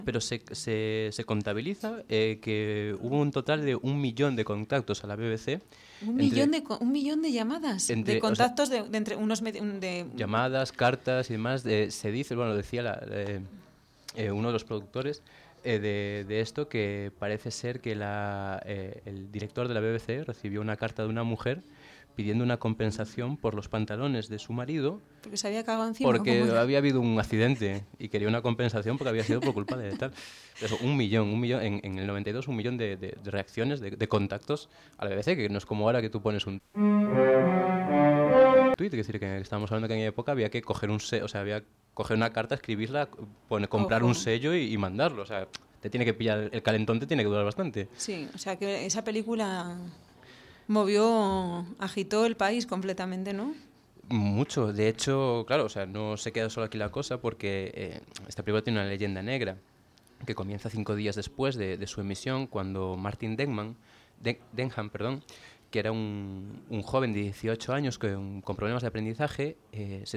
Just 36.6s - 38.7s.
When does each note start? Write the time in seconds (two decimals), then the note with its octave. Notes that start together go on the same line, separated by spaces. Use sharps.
36.78 G#3
37.11 C3
37.44 F#3
37.90 D3
38.30 C4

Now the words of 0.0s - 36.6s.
pero se, se, se contabiliza eh, que hubo un total de un millón de contactos a la BBC. un, entre millón de, un millón de llamadas, entre- de o sea, contactos de, de entre unos... de, llamadas, cartas y demás. de- se dice, bueno, decía la- eh, eh, uno de los productores eh, de, de esto que parece ser que la, eh, el director de la BBC recibió una carta de una mujer pidiendo una compensación por los pantalones de su marido porque se había cagado encima. porque ¿cómo era? había habido un accidente y quería una compensación porque había sido por culpa de tal. Eso, un millón, un millón, en, en el 92 un millón de, de- de reacciones, de, de contactos a la BBC, que no es como ahora que tú pones un